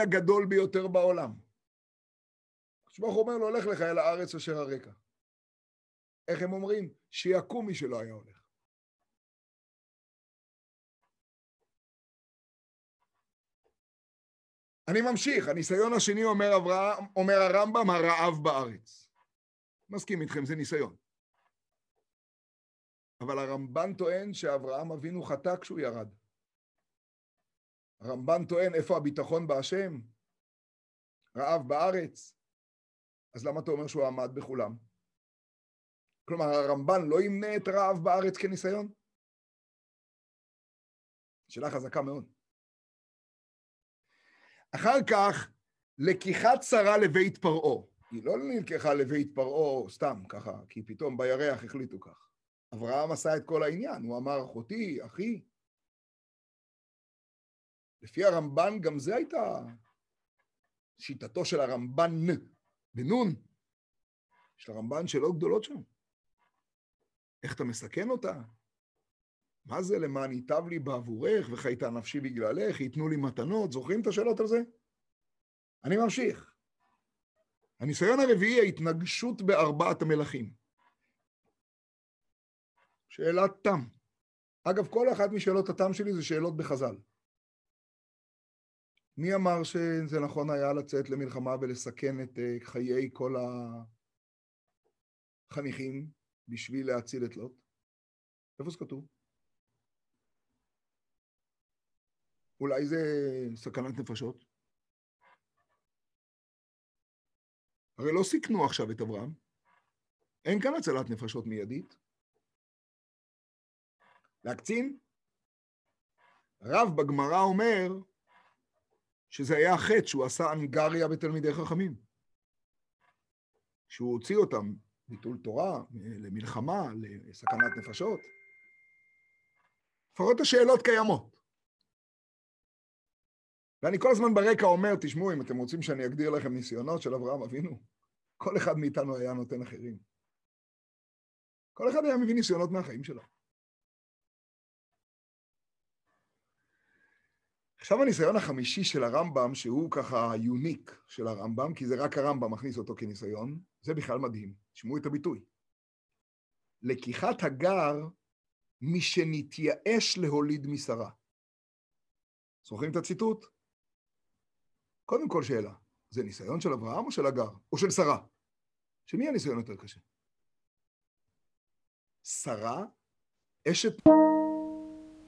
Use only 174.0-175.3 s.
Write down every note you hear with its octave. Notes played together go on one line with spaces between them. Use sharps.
D#4